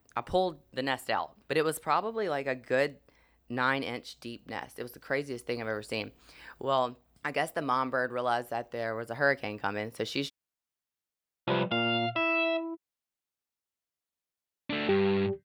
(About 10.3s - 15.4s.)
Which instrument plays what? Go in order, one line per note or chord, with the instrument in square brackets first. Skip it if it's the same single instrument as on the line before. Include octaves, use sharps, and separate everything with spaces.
[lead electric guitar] C2 [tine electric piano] F3 G3 B4
[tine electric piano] A#2 [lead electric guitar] F5
[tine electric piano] E4 [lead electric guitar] E5
[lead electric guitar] A3 D4
[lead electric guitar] G2 [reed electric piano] G4